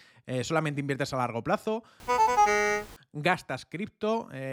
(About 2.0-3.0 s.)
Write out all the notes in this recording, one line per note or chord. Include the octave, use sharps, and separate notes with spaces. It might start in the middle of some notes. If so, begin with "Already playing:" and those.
B3
A4
B3
G#4
G#3